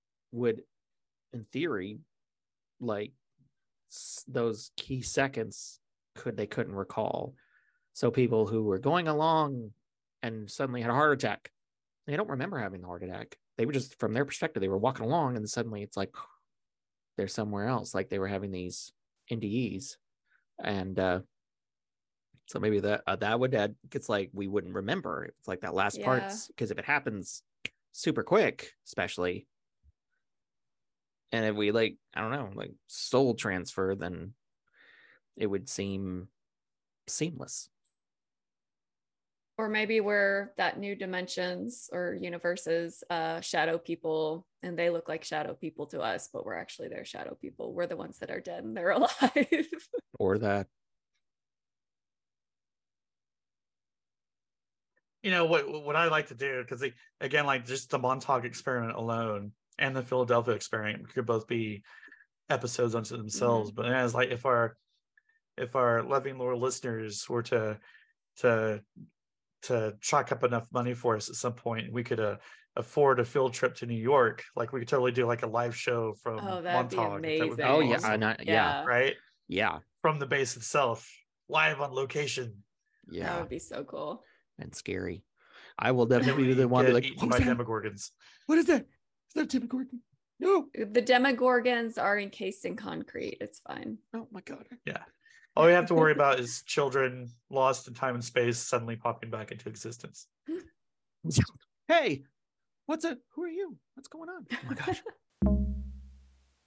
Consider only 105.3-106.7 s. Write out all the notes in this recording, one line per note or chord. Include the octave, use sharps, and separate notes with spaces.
C2 G#3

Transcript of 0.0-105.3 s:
would in theory like those key seconds could they couldn't recall so people who were going along and suddenly had a heart attack they don't remember having the heart attack. They were just from their perspective, they were walking along and suddenly it's like they're somewhere else, like they were having these NDEs. And uh so maybe that uh, that would add it's like we wouldn't remember. It's like that last Yeah. part's because if it happens super quick, especially and if we like, I don't know, like soul transfer, then it would seem seamless. Or maybe we're that new dimensions or universes, uh, shadow people, and they look like shadow people to us, but we're actually their shadow people. We're the ones that are dead and they're alive. Or that. You know what? What I like to do because again, like just the Montauk experiment alone and the Philadelphia experiment could both be episodes unto themselves. But as like if our if our loving Lord listeners were to to to chalk up enough money for us at some point, we could uh, afford a field trip to New York. Like we could totally do like a live show from Oh, that'd be Montauk. That be amazing. Oh yeah, awesome, I know- yeah, right yeah, from the base itself, live on location. Yeah, That yeah, would be so cool. and scary. I will definitely be the one to get like. eaten What, that? Demogorgons. what is that? Is that Tim Gordon? No. The Demogorgons are encased in concrete. It's fine. Oh my god. Yeah. All we have to worry about is children lost in time and space suddenly popping back into existence. Hey, what's it? Who are you? What's going on? Oh my gosh.